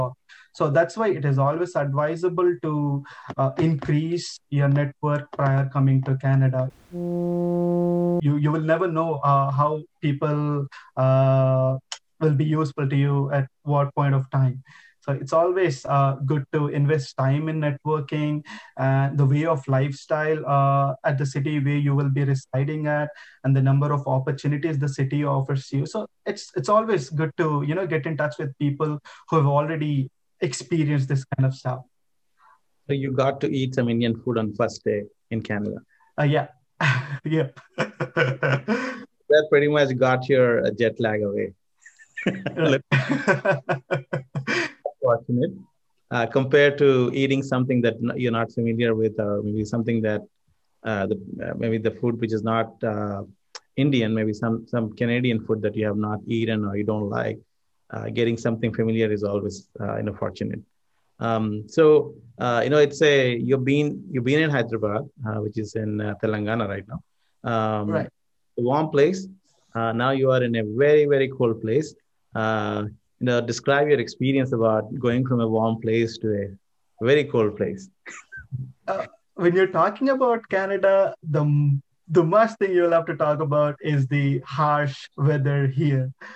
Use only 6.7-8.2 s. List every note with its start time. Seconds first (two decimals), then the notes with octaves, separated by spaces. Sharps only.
6.93 F3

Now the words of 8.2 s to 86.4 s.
You you will never know how people will be useful to you at what point of time. So it's always uh, good to invest time in networking and the way of lifestyle uh, at the city where you will be residing at and the number of opportunities the city offers you. So it's it's always good to you know get in touch with people who have already experienced this kind of stuff. So you got to eat some Indian food on first day in Canada. Uh, yeah, yeah. that pretty much got your jet lag away fortunate uh, compared to eating something that you're not familiar with, or maybe something that uh, the, uh, maybe the food which is not uh, Indian, maybe some some Canadian food that you have not eaten or you don't like. Uh, getting something familiar is always uh, you know fortunate. Um, so you know it's a you've been you've been in Hyderabad, which is in Telangana right now. Um, right. Warm place. now you are in a very very cold place uh, you know, describe your experience about going from a warm place to a very cold place. uh, when you're talking about Canada, the the most thing you'll have to talk about is the harsh weather here,